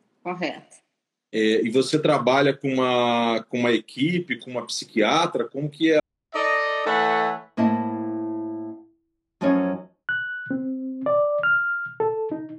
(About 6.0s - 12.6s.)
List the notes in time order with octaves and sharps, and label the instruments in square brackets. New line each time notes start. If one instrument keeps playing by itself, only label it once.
[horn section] D#4 A4 D5 D#5
E3 A3 C#5 E5 F#5 A5
[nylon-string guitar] A2 A#3 C4 E4 D#5 A5
F#2 F3 F#3 C#4 D#4 C#5
[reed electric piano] F#6
C4
D5
F6
A4
D#4